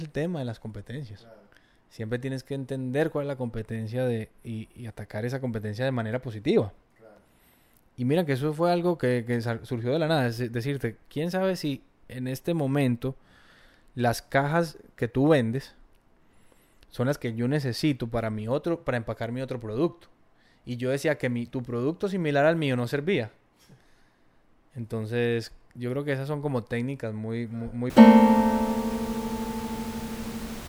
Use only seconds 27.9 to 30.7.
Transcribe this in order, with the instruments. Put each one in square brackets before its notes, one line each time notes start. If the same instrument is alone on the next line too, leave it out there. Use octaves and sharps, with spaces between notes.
[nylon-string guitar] A3 A#3 C4 D5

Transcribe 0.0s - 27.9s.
es el tema de las competencias. Siempre tienes que entender cuál es la competencia de, y, y atacar esa competencia de manera positiva. Y mira que eso fue algo que, que surgió de la nada. Es decirte, ¿quién sabe si en este momento las cajas que tú vendes son las que yo necesito para mi otro, para empacar mi otro producto? Y yo decía que mi, tu producto similar al mío no servía. Entonces, yo creo que esas son como técnicas muy, muy,